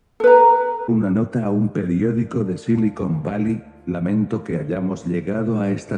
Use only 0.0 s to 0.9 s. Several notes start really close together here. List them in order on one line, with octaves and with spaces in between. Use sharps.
A4 B4 A#5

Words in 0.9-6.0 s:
una nota a un periódico de Silicon Valley, lamento que hayamos llegado a esta